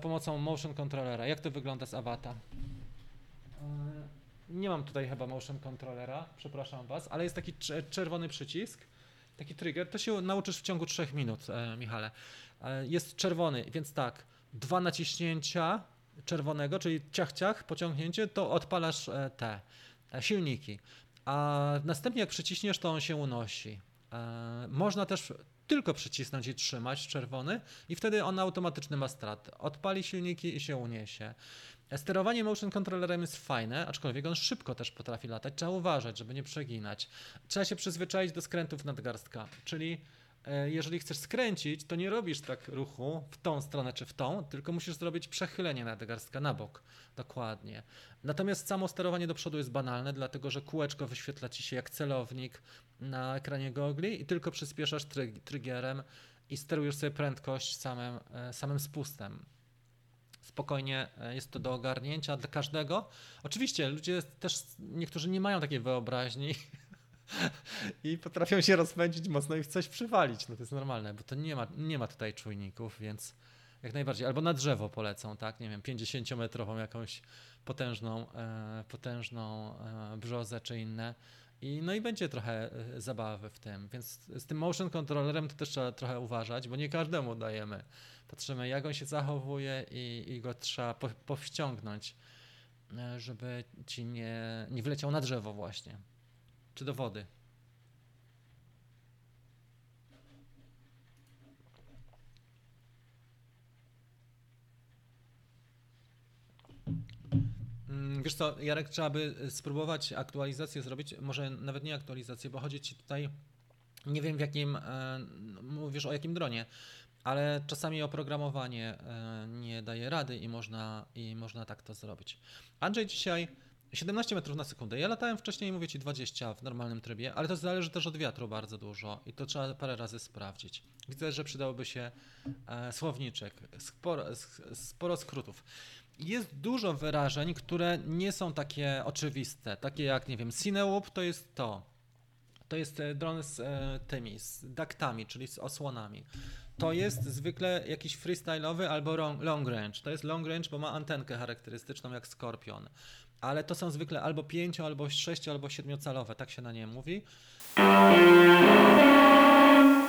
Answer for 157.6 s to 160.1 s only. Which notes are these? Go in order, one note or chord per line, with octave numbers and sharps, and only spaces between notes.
G2
F3
C3 G#3
C#4 D4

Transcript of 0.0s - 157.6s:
pomocą motion controllera, jak to wygląda z Avata? E, nie mam tutaj chyba motion controllera, przepraszam Was, ale jest taki czerwony przycisk, taki trigger. To się nauczysz w ciągu 3 minut, Michale. Jest czerwony, więc tak, dwa naciśnięcia czerwonego, czyli ciach, ciach, pociągnięcie, to odpalasz te silniki. A następnie jak przyciśniesz, to on się unosi. Można też tylko przycisnąć i trzymać czerwony i wtedy on automatyczny ma strat. Odpali silniki i się uniesie. Sterowanie motion controllerem jest fajne, aczkolwiek on szybko też potrafi latać. Trzeba uważać, żeby nie przeginać. Trzeba się przyzwyczaić do skrętów nadgarstka, czyli jeżeli chcesz skręcić, to nie robisz tak ruchu w tą stronę czy w tą, tylko musisz zrobić przechylenie nadgarstka na bok. Dokładnie. Natomiast samo sterowanie do przodu jest banalne, dlatego że kółeczko wyświetla ci się jak celownik na ekranie gogli i tylko przyspieszasz tryg i sterujesz sobie prędkość samym, e, samym spustem spokojnie e, jest to do ogarnięcia dla każdego. Oczywiście ludzie też, niektórzy nie mają takiej wyobraźni i potrafią się rozpędzić mocno i w coś przywalić. No to jest normalne, bo to nie ma, nie ma tutaj czujników, więc jak najbardziej. Albo na drzewo polecą, tak? Nie wiem, 50-metrową jakąś potężną, e, potężną e, brzozę czy inne. I, no i będzie trochę e, zabawy w tym, więc z tym motion controllerem to też trzeba trochę uważać, bo nie każdemu dajemy. Patrzymy jak on się zachowuje i, i go trzeba po, powściągnąć, e, żeby ci nie, nie wleciał na drzewo właśnie, czy do wody. Mm, wiesz co, Jarek, trzeba by spróbować aktualizację zrobić, może nawet nie aktualizację, bo chodzi ci tutaj, nie wiem w jakim, e, mówisz o jakim dronie, ale czasami oprogramowanie e, nie daje rady i można, i można tak to zrobić. Andrzej dzisiaj 17 metrów na sekundę. Ja latałem wcześniej, mówię ci 20 w normalnym trybie, ale to zależy też od wiatru bardzo dużo i to trzeba parę razy sprawdzić. Widzę, że przydałoby się e, słowniczek, sporo, sporo skrótów. Jest dużo wyrażeń, które nie są takie oczywiste, takie jak, nie wiem, Cinewoop to jest to. To jest e, dron z e, tymi, z daktami, czyli z osłonami. To jest zwykle jakiś freestyle'owy albo long range. To jest long range, bo ma antenkę charakterystyczną jak Scorpion ale to są zwykle albo 5, albo 6, albo 7-calowe, tak się na nie mówi,